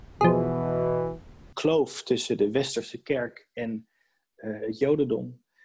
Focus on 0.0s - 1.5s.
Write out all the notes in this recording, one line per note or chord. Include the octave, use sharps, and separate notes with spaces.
B2 E3 F3 G#4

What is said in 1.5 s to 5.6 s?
kloof tussen de westerse kerk en eh, het jodendom,